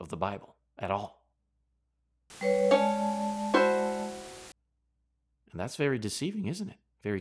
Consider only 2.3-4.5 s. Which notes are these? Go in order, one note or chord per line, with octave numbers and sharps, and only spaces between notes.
G3 B4 C#5
G#3 C#4 C#5 D5 A5
E4 F#4 C5